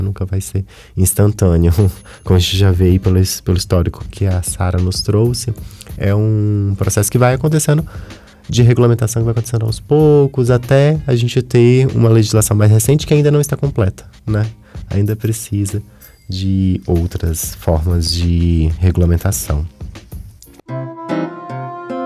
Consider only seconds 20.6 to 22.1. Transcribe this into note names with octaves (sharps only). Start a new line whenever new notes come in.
C3 E4
E4
E3 G3 C4 D#4
F4
C3
C4